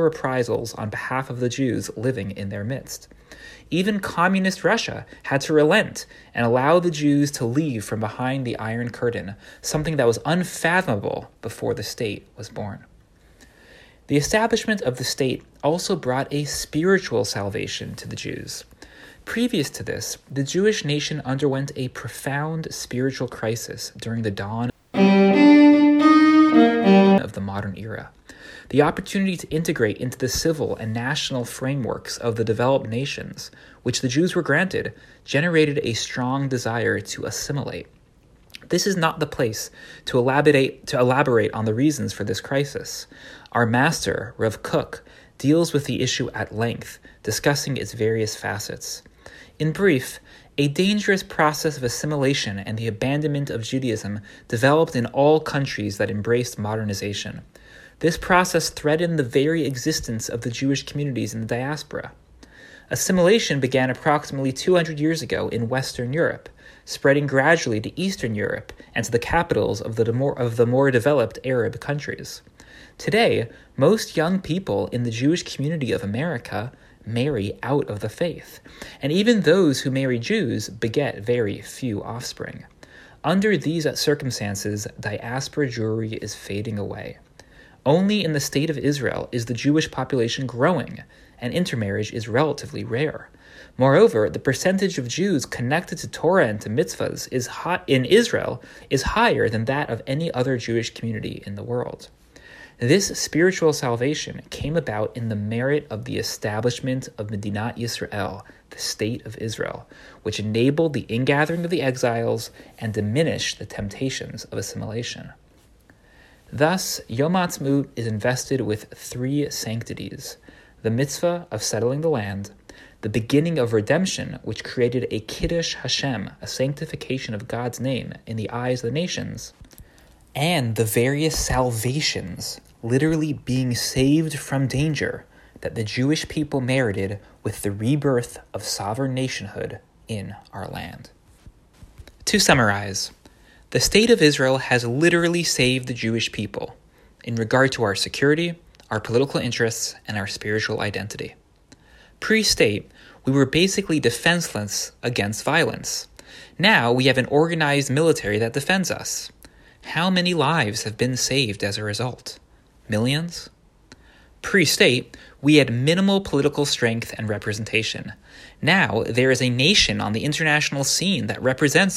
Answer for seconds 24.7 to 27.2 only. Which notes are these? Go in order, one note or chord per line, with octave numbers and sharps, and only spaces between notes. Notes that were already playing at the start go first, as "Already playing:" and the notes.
G3
D4
D#4
A#3
G3